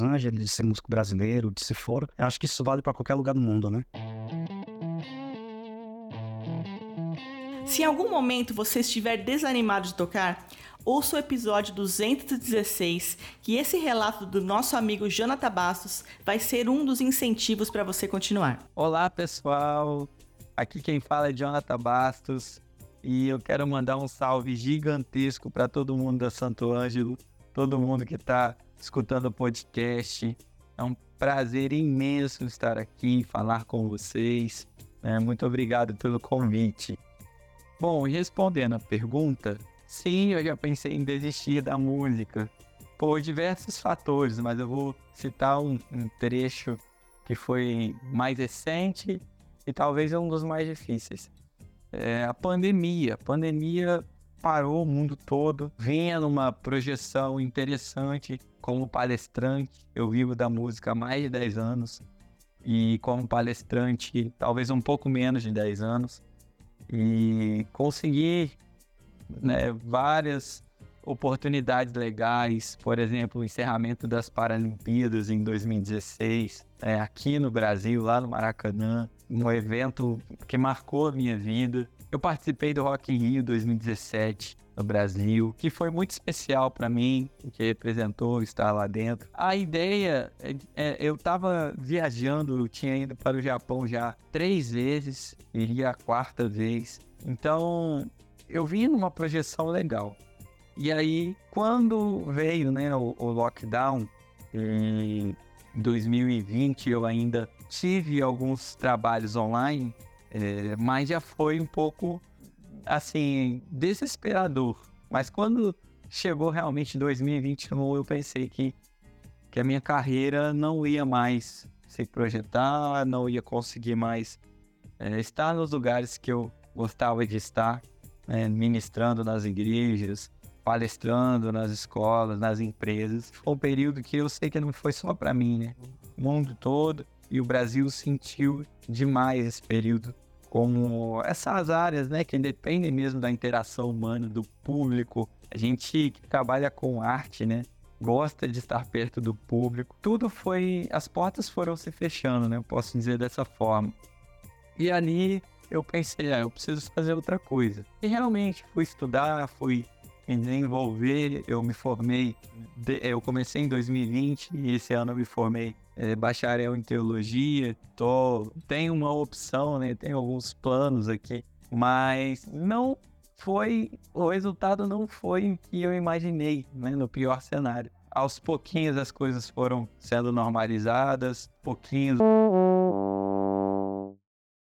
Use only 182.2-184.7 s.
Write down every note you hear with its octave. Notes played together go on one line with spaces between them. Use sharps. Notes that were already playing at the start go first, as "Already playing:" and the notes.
Already playing: A3
F#3
G2